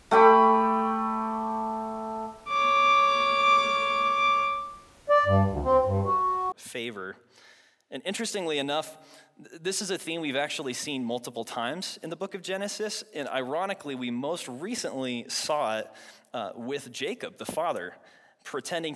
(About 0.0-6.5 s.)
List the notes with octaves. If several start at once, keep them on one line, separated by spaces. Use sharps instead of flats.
A3 G5 B5 D6
C#5 D6
D5
G2
D2
C4
G2
F#4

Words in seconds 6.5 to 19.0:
favor. And interestingly enough, this is a theme we've actually seen multiple times in the book of Genesis. And ironically, we most recently saw it uh, with Jacob, the father, pretending